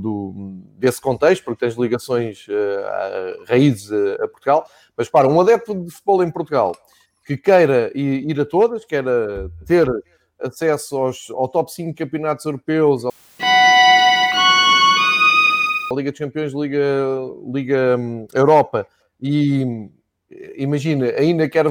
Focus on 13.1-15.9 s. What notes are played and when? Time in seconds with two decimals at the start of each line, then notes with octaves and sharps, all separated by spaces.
13.42 F#5 B5
14.34 C#6 F#6
14.99 D#6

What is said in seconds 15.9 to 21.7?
Liga dos Campeões, Liga, Liga um, Europa e imagina, ainda quer